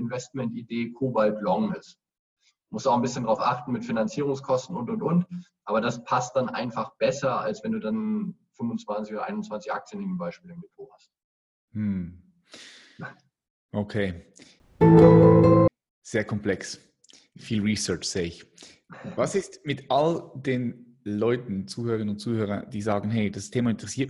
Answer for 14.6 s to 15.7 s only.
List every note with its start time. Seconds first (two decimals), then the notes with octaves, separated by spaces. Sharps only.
14.81 A2 E3 A4
14.97 A4
15.02 B4
15.22 C5
15.43 C5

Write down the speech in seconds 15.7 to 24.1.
sehr komplex. Viel Research sehe ich. Was ist mit all den Leuten, Zuhörerinnen und Zuhörern, die sagen, hey, das Thema interessiert